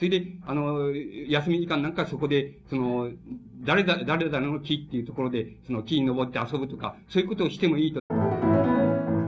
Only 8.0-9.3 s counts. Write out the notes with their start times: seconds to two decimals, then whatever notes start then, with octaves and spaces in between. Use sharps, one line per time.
8.10 A2 E3 A4
8.21 G4
8.31 F#4
8.42 A2 E3 E4
8.53 C#4
8.64 B3
8.75 A2 E3 C#4
9.07 A2 E3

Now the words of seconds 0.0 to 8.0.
それで、あの、休み時間なんかそこで、その、誰だ、誰だの木っていうところで、その木に登って遊ぶとか、そういうことをしてもいいと。